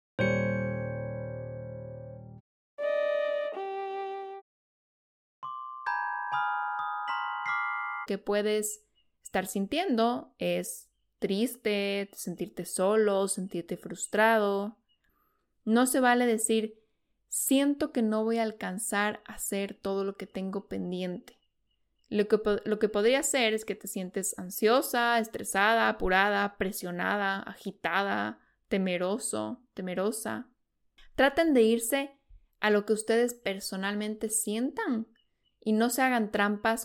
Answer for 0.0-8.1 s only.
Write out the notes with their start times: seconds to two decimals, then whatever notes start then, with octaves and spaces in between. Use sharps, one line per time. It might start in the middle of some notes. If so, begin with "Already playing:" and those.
0.19 D#1 G3 C5 C#5 C#7
2.79 D5 D#5
3.54 G4
5.43 C6 D6
5.86 G#5 A#5 B5 G6 G#6
6.32 G#5 B5 D#6 F6 G#6
6.79 D#6
7.08 A#5 C6 C#6 F6 B6 F#7
7.46 D6 F6 B6 C7